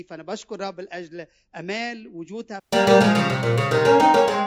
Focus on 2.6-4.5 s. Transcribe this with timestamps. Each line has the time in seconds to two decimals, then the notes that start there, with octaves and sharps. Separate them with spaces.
2.72 G3 A#3
2.87 G3 A#3
3.01 F3 G#3
3.15 C#3 F3
3.30 C3
3.43 A#2
3.58 C#3
3.71 C3 D#3
3.85 A#3 C#4
4.00 C4 D#4
4.14 A#3 C#4
4.28 G#3 C4